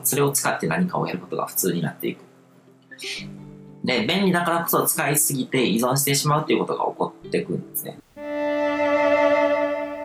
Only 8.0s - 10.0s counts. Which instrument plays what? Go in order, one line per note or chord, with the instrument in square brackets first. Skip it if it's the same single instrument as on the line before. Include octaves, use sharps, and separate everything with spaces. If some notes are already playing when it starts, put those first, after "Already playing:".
[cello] D4 E5